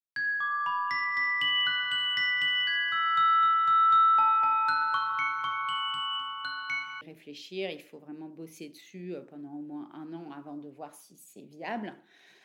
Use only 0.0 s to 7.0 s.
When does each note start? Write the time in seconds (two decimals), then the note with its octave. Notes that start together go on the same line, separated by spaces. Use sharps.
0.16 G#6
0.40 D6
0.66 B5
0.91 B6
1.17 B6
1.41 F#7
1.67 F#6
1.92 F#7
2.17 B6
2.42 F#7
2.67 G#6
2.92 E6
3.17 E6
3.43 E6
3.68 E6
3.92 E6
4.18 A5
4.43 A5
4.68 F#6
4.94 C#6
5.19 C#7
5.44 C#6
5.69 F#7
5.94 F#7
6.20 F#7
6.45 F#6
6.70 C#7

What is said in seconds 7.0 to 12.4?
réfléchir, il faut vraiment bosser dessus euh, pendant au moins un an avant de voir si c'est viable.